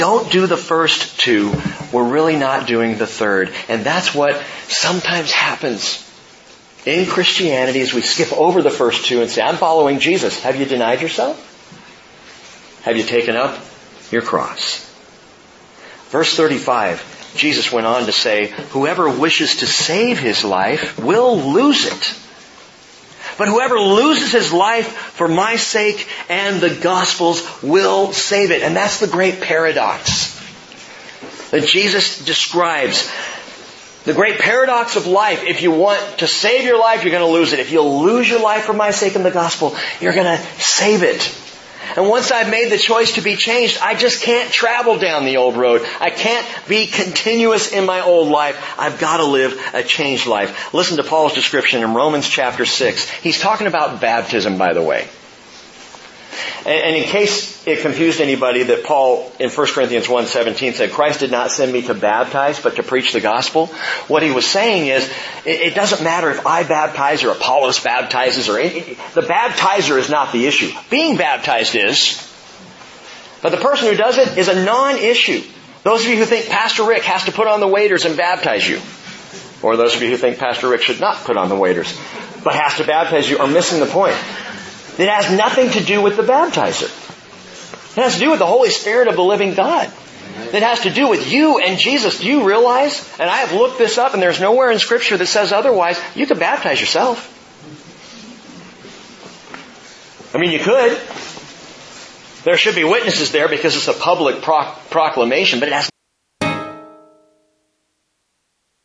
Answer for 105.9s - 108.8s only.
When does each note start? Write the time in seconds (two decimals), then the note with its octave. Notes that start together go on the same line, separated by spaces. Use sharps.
106.41 D#4 G#4 A4 C#5 D#5 E5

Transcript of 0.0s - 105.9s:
don't do the first two, we're really not doing the third. And that's what sometimes happens in Christianity is we skip over the first two and say, I'm following Jesus. Have you denied yourself? Have you taken up your cross? Verse 35, Jesus went on to say, whoever wishes to save his life will lose it. But whoever loses his life for my sake and the gospel's will save it. And that's the great paradox that Jesus describes. The great paradox of life, if you want to save your life, you're going to lose it. If you'll lose your life for my sake and the gospel, you're going to save it. And once I've made the choice to be changed, I just can't travel down the old road. I can't be continuous in my old life. I've got to live a changed life. Listen to Paul's description in Romans chapter 6. He's talking about baptism, by the way. And, in case it confused anybody that Paul in 1 Corinthians 1.17 said, Christ did not send me to baptize, but to preach the gospel. What he was saying is, it, doesn't matter if I baptize or Apollos baptizes or the baptizer is not the issue. Being baptized is. But the person who does it is a non-issue. Those of you who think Pastor Rick has to put on the waders and baptize you, or those of you who think Pastor Rick should not put on the waders, but has to baptize you, are missing the point. It has nothing to do with the baptizer. It has to do with the Holy Spirit of the living God. It has to do with you and Jesus. Do you realize? And I have looked this up and there's nowhere in scripture that says otherwise. You can baptize yourself. I mean, you could. There should be witnesses there because it's a public proclamation, but it has